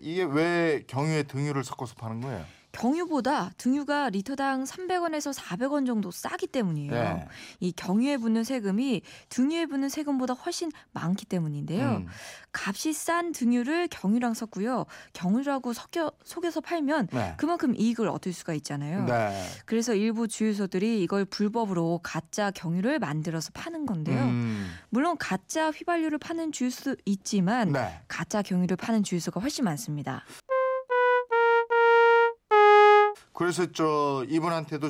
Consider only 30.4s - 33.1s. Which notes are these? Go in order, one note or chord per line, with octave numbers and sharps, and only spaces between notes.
C5
B4
A#4
A#4
G#4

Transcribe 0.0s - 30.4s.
이게 왜 경유에 등유를 섞어서 파는 거예요? 경유보다 등유가 리터당 300원에서 400원 정도 싸기 때문이에요. 네. 이 경유에 붙는 세금이 등유에 붙는 세금보다 훨씬 많기 때문인데요. 음. 값이 싼 등유를 경유랑 섞고요. 경유라고 섞여 속여서 팔면 네. 그만큼 이익을 얻을 수가 있잖아요. 네. 그래서 일부 주유소들이 이걸 불법으로 가짜 경유를 만들어서 파는 건데요. 음. 물론 가짜 휘발유를 파는 주유소도 있지만 네. 가짜 경유를 파는 주유소가 훨씬 많습니다.